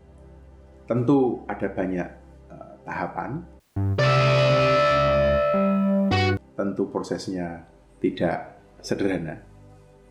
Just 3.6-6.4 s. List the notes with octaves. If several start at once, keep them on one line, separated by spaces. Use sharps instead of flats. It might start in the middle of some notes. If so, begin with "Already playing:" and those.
G2
C3 D5 E5
C#2
G3
G2 F#4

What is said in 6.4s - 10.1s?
tentu prosesnya tidak sederhana.